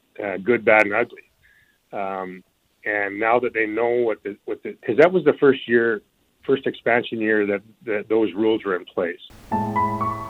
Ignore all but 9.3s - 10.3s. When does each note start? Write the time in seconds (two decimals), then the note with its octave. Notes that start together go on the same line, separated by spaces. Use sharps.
9.51 A2 G#3 A5
9.76 B5
10.01 C#6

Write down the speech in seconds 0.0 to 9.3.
uh, good, bad, and ugly. Um, and now that they know what the what the because that was the first year, first expansion year that that those rules were in place.